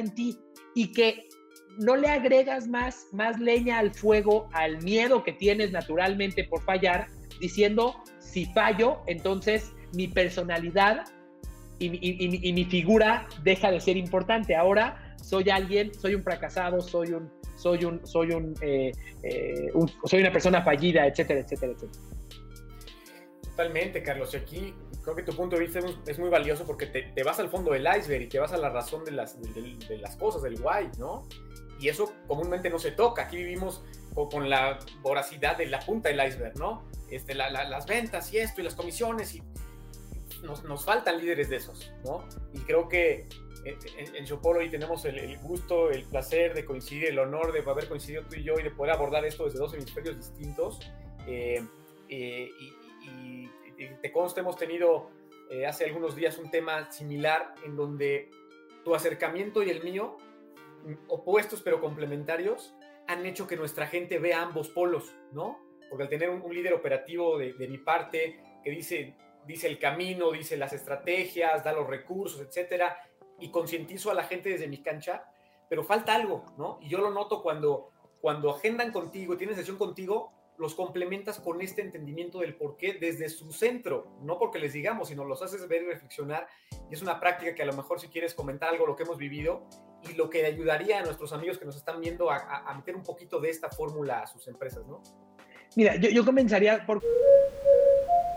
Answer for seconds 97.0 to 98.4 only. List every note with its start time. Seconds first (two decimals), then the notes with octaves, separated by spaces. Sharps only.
97.03 A#4
97.13 B4
97.22 C#5
97.64 C#5
97.73 B4
97.81 C#5
98.08 F5